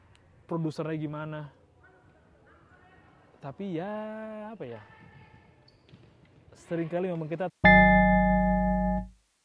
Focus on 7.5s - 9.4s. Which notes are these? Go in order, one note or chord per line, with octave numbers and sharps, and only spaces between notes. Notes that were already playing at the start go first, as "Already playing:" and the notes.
G#1 F#3 D#5 G#5 A6 C7